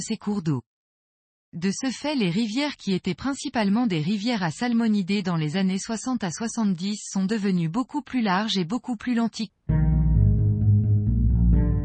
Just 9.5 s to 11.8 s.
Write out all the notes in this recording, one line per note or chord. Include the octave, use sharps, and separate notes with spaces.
A#1 D#3
A#1
G#2
G#2
G#2
G#2
A#1
A#1
G2 D3